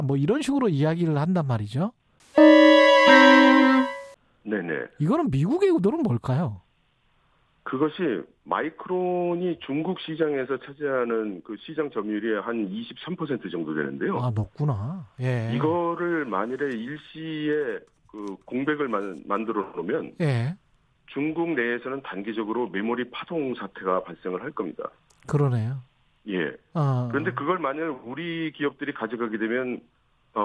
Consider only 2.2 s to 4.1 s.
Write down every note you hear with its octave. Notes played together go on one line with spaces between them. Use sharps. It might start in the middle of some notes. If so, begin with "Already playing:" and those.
D#4 C#5 D5 B5
C4 A#5 G6 A#6